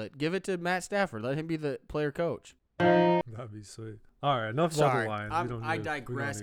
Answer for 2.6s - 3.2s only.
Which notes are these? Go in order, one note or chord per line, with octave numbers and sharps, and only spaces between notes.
F3 D#4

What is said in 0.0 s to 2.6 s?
It give it to Matt Stafford. Let him be the player coach.